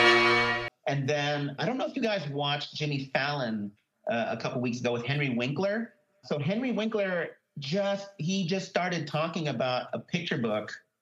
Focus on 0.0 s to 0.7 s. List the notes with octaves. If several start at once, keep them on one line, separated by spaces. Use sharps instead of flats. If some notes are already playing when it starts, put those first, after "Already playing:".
Already playing: A#2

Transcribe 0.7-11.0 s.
And then I don't know if you guys watched Jimmy Fallon uh, a couple weeks ago with Henry Winkler. So Henry Winkler just he just started talking about a picture book